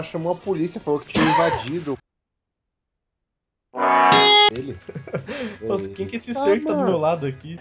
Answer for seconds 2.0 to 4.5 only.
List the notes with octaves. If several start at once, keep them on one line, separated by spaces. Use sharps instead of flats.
F#2 B2
G#4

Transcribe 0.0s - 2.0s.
chamou a polícia, falou que tinha invadido